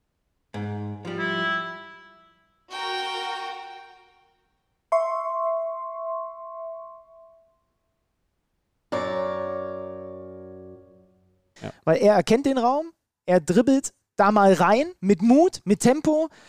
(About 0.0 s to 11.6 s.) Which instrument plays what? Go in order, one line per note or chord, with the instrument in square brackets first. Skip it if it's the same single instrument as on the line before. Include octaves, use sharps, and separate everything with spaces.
[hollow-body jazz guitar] G#2
F3 G3
[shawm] E4
[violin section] F#4 A#4 [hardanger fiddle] G5
[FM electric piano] E5 C6 C#6
[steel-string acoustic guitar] F#2 C#5 D5 A#5